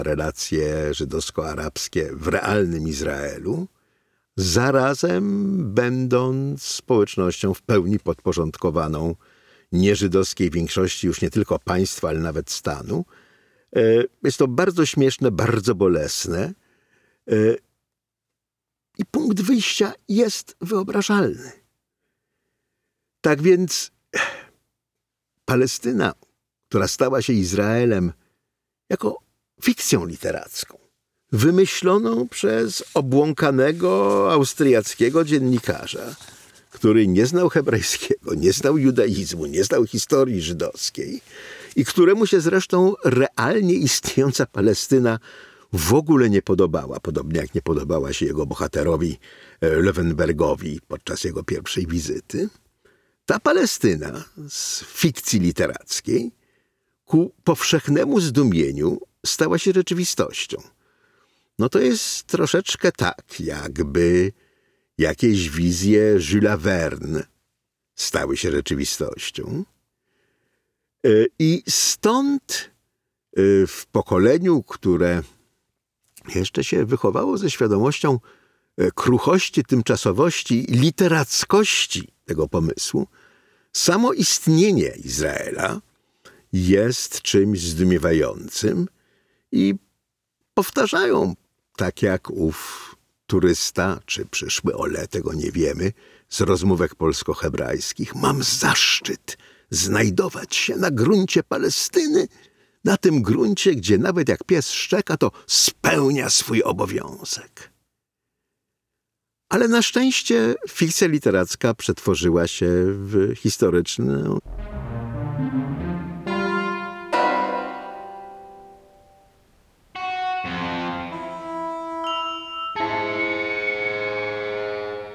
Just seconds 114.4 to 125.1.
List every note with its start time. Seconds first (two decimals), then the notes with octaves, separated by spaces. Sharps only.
114.45 E1
114.58 G#3
114.72 C2
114.84 A#2
115.14 D3
115.38 C4
115.52 C#3
115.68 D#2
115.80 F3
116.26 G3 F4 B5
117.13 G3 C4 F4 F#4 B4
119.96 F#4
120.45 F2 F3
121.11 E4
122.04 E6 F7
122.76 E4 G#4 C5 A5 C#7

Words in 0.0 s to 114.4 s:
relacje żydowsko-arabskie w realnym Izraelu. zarazem będąc społecznością w pełni podporządkowaną nieżydowskiej większości już nie tylko państwa, ale nawet stanu. E, jest to bardzo śmieszne, bardzo bolesne. E, I punkt wyjścia jest wyobrażalny. Tak więc Palestyna, która stała się Izraelem jako fikcją literacką, wymyśloną przez obłąkanego austriackiego dziennikarza, który nie znał hebrajskiego, nie znał judaizmu, nie znał historii żydowskiej i któremu się zresztą realnie istniejąca Palestyna w ogóle nie podobała, podobnie jak nie podobała się jego bohaterowi e, Löwenbergowi podczas jego pierwszej wizyty. Ta Palestyna z fikcji literackiej ku powszechnemu zdumieniu stała się rzeczywistością. No to jest troszeczkę tak, jakby jakieś wizje Jules Verne stały się rzeczywistością. E, I stąd e, w pokoleniu, które jeszcze się wychowało ze świadomością e, kruchości, tymczasowości, literackości tego pomysłu, samo istnienie Izraela jest czymś zdumiewającym i powtarzają, tak jak ów turysta czy przyszły Ole, tego nie wiemy, z rozmówek polsko-hebrajskich. Mam zaszczyt znajdować się na gruncie Palestyny, na tym gruncie, gdzie nawet jak pies szczeka, to spełnia swój obowiązek. Ale na szczęście fikcja literacka przetworzyła się w historyczną